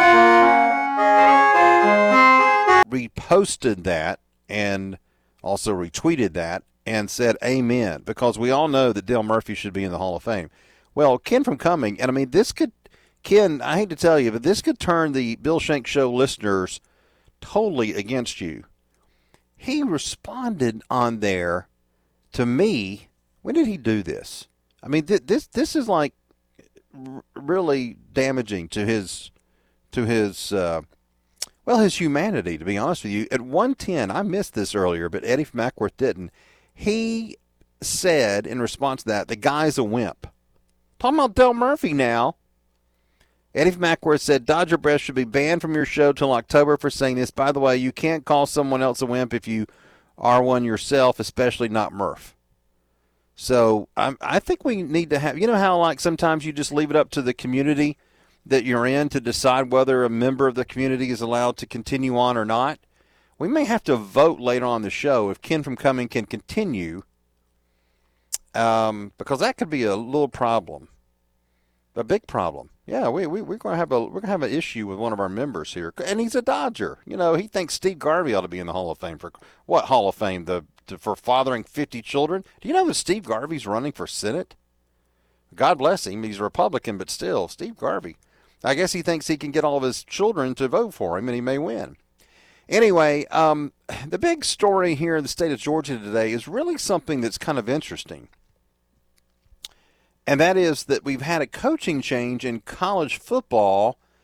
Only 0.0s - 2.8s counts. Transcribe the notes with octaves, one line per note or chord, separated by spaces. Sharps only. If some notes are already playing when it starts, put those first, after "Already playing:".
Already playing: F4 F#5
A#3
C#4
C#4
G#4 D#5
C5
G#4 C#5
F4 C5
G#3
C4
G#4
F#4 G#4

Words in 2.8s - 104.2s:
reposted that and also retweeted that and said amen because we all know that Dale Murphy should be in the Hall of Fame. Well, Ken from Cumming, and I mean, this could, Ken, I hate to tell you, but this could turn the Bill Shanks Show listeners totally against you. He responded on there to me. When did he do this? I mean, th- this this is like r- really damaging to his to his uh, well his humanity. To be honest with you, at one ten, I missed this earlier, but Eddie Mackworth didn't. He said in response to that, the guy's a wimp. Talking about Dale Murphy now. Eddie Mackworth said Dodger Breath should be banned from your show till October for saying this. By the way, you can't call someone else a wimp if you are one yourself, especially not Murph. So I, I think we need to have, you know, how like sometimes you just leave it up to the community that you're in to decide whether a member of the community is allowed to continue on or not. We may have to vote later on the show if Ken from Cumming can continue, um, because that could be a little problem a big problem. Yeah, we, we we're to have a we're to have an issue with one of our members here, and he's a Dodger. You know, he thinks Steve Garvey ought to be in the Hall of Fame for what Hall of Fame? The to, for fathering fifty children. Do you know that Steve Garvey's running for Senate? God bless him. He's a Republican, but still, Steve Garvey. I guess he thinks he can get all of his children to vote for him, and he may win. Anyway, um, the big story here in the state of Georgia today is really something that's kind of interesting and that is that we've had a coaching change in college football